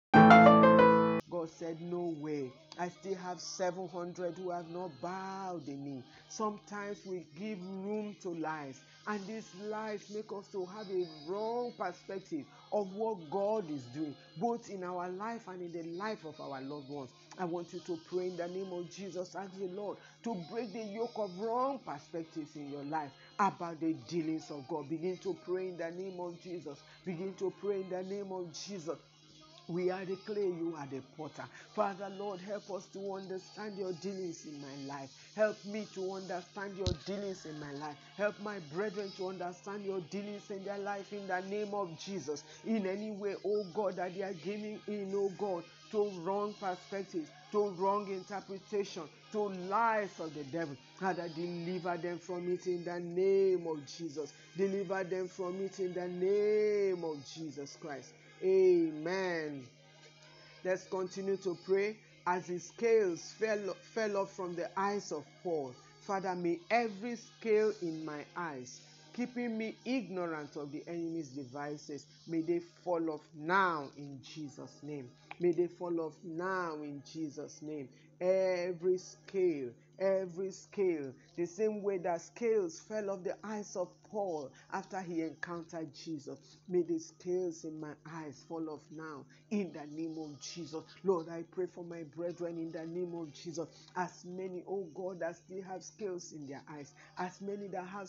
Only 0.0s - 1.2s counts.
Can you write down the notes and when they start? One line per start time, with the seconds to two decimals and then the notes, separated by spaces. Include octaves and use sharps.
0.14 A2 E3 A3 G5
0.30 F5
0.46 D5
0.63 C5
0.79 B4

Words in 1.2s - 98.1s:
God said, No way. I still have 700 who have not bowed the knee. Sometimes we give room to lies, and these lies make us to have a wrong perspective of what God is doing, both in our life and in the life of our loved ones. I want you to pray in the name of Jesus. Ask the Lord to break the yoke of wrong perspectives in your life about the dealings of God. Begin to pray in the name of Jesus. Begin to pray in the name of Jesus. We are the clay, you are the potter. Father, Lord, help us to understand your dealings in my life. Help me to understand your dealings in my life. Help my brethren to understand your dealings in their life in the name of Jesus. In any way, oh God, that they are giving in, oh God, to wrong perspectives, to wrong interpretation, to lies of the devil. Father, deliver them from it in the name of Jesus. Deliver them from it in the name of Jesus Christ. Amen. Let's continue to pray as the scales fell, fell off from the eyes of Paul. Father, may every scale in my eyes, keeping me ignorant of the enemy's devices, may they fall off now in Jesus' name. May they fall off now in Jesus' name. Every scale, every scale, the same way that scales fell off the eyes of Paul after he encountered Jesus. May the scales in my eyes fall off now in the name of Jesus. Lord, I pray for my brethren in the name of Jesus. As many, oh God, that still have scales in their eyes, as many that have